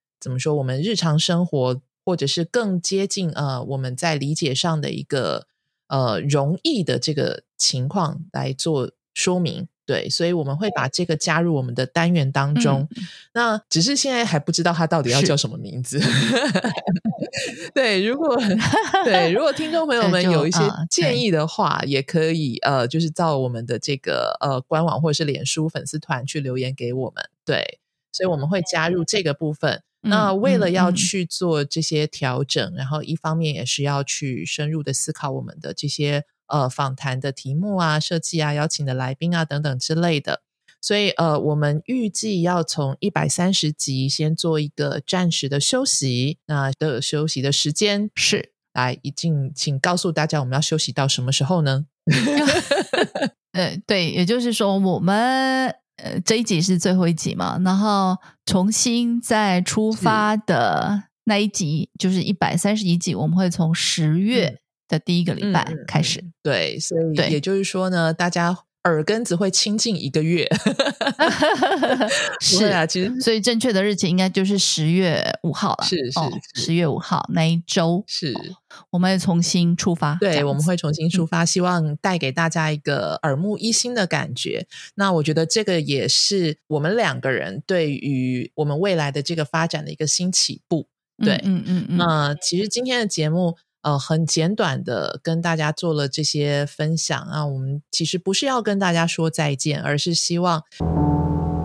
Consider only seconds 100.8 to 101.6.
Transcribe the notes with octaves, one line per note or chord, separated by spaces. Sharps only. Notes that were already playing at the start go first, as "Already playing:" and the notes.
Already playing: E1 D2
D3